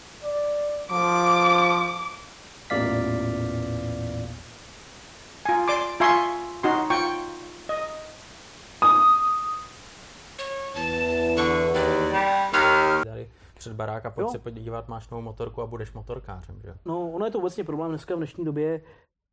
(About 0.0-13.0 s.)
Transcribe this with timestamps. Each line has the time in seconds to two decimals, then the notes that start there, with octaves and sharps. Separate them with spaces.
0.24 D5
0.91 F3 D6
2.70 A1 E2 A#2 D5 F5 B6
5.45 F4 G#5
5.68 D5 C6 D6
6.00 F4 E5 G#5 C6 C#6
6.63 D#4 F#4 C6
6.90 F4 G5 C#6
7.69 D#5
8.82 D#6
10.39 C#5
10.75 E2 E3 A5
11.37 D3 C#6
11.74 D#2 D5
12.13 G3
12.53 D#2 F6